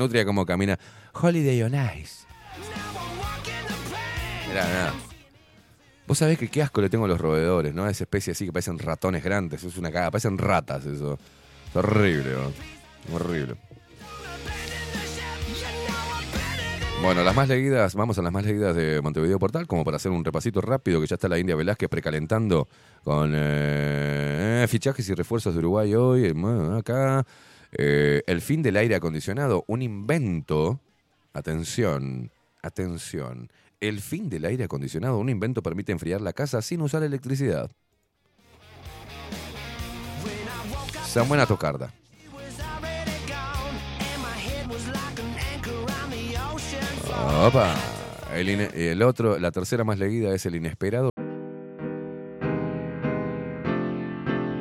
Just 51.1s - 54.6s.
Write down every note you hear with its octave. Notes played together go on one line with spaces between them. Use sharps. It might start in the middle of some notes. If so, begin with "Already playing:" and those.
D#3 G3 B3
D#3 G3 B3
E2 C3 D#3 G#3 B3
E2 C3 D#3 G#3 B3
C3 F3 A3 D4
C3 F3 A3 D4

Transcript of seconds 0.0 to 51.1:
nutria como camina. Holiday on Ice. Mirá, mirá. Vos sabés que qué asco le tengo a los roedores, ¿no? Esa especie así que parecen ratones grandes. Es una caga. Parecen ratas eso. Es horrible, ¿no? Horrible. Bueno, las más leídas, vamos a las más leídas de Montevideo Portal, como para hacer un repasito rápido, que ya está la India Velázquez precalentando con eh, fichajes y refuerzos de Uruguay hoy, eh, acá. Eh, el fin del aire acondicionado, un invento, atención, atención, el fin del aire acondicionado, un invento permite enfriar la casa sin usar electricidad. San buena tocarda. Opa. El, otro, la tercera más leída es el inesperado